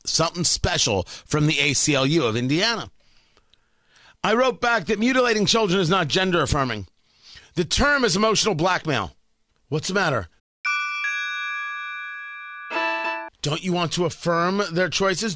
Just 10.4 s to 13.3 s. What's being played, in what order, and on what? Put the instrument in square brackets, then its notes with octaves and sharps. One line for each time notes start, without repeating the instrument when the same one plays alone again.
[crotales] D6 F#6 D7
G#6
[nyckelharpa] E4 A5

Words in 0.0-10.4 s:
Something special from the ACLU of Indiana. I wrote back that mutilating children is not gender affirming. The term is emotional blackmail. What's the matter?